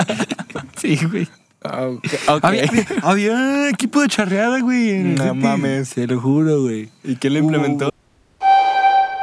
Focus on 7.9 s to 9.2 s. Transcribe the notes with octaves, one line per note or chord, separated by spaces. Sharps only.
G5